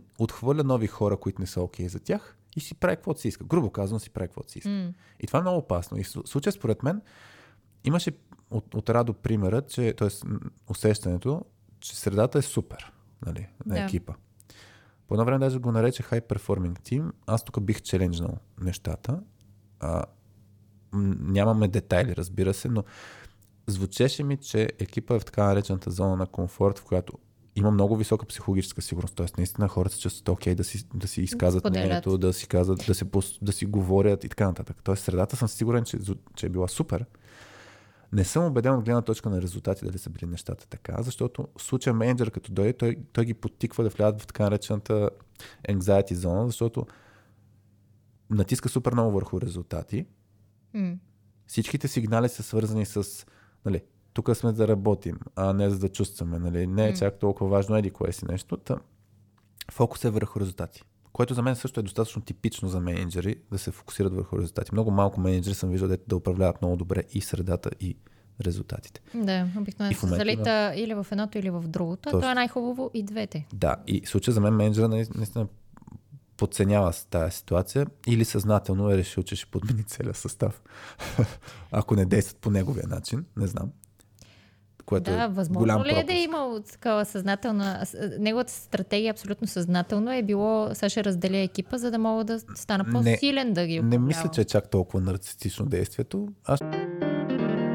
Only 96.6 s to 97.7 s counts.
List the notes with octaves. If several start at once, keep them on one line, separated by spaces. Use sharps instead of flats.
D#3
F3 G4
D#3 G3 D4
F3 C4
D#3 G3 A#3
F3 A3
D#3 A#3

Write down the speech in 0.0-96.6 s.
отхвърля нови хора, които не са окей okay за тях и си прави каквото си иска. Грубо казвам, си прави каквото си иска. М. И това е много опасно. И в слу- случая, според мен, имаше от, от Радо примера, че, т.е. усещането, че средата е супер нали, на Да. екипа. По едно време даже го нарече High Performing Team. Аз тук бих челенджнал нещата. А, нямаме детайли, разбира се, но звучеше ми, че екипа е в така наречената зона на комфорт, в която има много висока психологическа сигурност. Тоест, наистина хората се чувстват окей да си, да си изказват Споделят. мнението, да си, казват, да, се, да си говорят и така нататък. Тоест, средата съм сигурен, че, че е била супер. Не съм убеден от гледна точка на резултати дали са били нещата така, защото в случая менеджер като дойде, той, той ги подтиква да влядат в така наречената anxiety зона, защото натиска супер много върху резултати. М. Всичките сигнали са свързани с, нали, тук сме да работим, а не за да чувстваме, нали, не е чак толкова важно еди кое си нещо. Та, фокус е върху резултати. Което за мен също е достатъчно типично за менеджери да се фокусират върху резултати. Много малко менеджери съм виждал да управляват много добре и средата, и резултатите. Да, обикновено се залита или в едното, или в другото. Точно. Това е най-хубаво и двете. Да, и в случая за мен менеджера наистина подценява тази ситуация или съзнателно е решил, че ще подмени целия състав. Ако не действат по неговия начин, не знам. Което да, е възможно голям ли е да е имал такава съзнателна... Неговата стратегия абсолютно съзнателно е било сега ще разделя екипа, за да мога да стана Не- по-силен да ги Не управлявам. мисля, че е чак толкова нарцистично действието. Аз